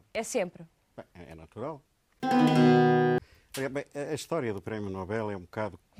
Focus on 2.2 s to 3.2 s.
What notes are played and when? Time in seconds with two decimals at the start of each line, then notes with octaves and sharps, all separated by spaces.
2.23 C4
2.31 B3
2.39 D#3
2.47 B3
2.55 B2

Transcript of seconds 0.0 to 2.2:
É sempre. Bem, É natural.